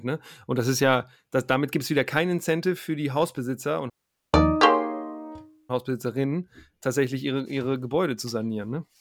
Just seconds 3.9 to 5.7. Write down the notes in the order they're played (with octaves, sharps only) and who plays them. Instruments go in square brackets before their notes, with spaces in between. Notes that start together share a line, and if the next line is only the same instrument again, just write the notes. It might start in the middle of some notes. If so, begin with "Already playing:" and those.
[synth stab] D#2 F3 [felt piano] D#4 D#6 [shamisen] D5
[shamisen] A#3 G4 [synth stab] G#4 C#5 C6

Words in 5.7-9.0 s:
Hausbesitzerinnen, tatsächlich ihre, ihre Gebäude zu sanieren. Ne?